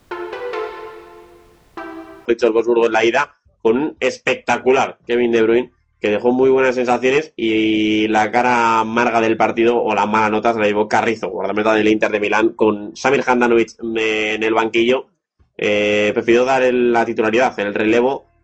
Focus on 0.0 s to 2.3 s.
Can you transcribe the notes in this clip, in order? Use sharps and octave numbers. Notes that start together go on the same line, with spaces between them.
F4 A4
G4 B4
F4 A4
E4 G4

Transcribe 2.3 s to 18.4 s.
dicho, el Bosburgo en la ida, con un espectacular Kevin De Bruyne, que dejó muy buenas sensaciones y la cara amarga del partido, o la mala nota, se la llevó Carrizo, guardameta del Inter de Milán, con Samir Handanovic en el banquillo, eh, prefirió dar el, la titularidad, el relevo,